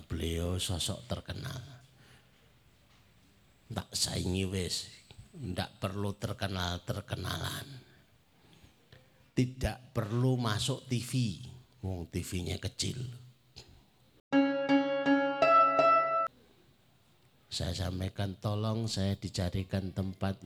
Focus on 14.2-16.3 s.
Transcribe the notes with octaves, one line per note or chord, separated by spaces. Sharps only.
C#4
C#4
C#4
E5
E5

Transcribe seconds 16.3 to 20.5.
saya sampaikan tolong saya dicarikan tempat